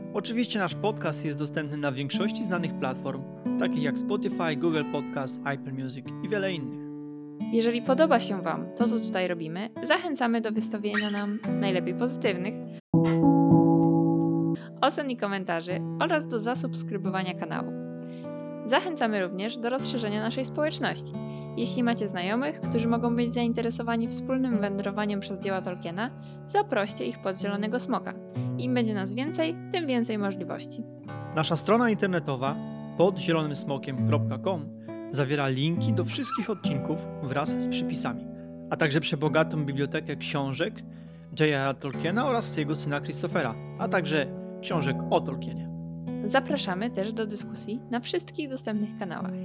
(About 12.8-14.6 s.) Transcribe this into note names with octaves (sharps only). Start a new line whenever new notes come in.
E3
C#4
E3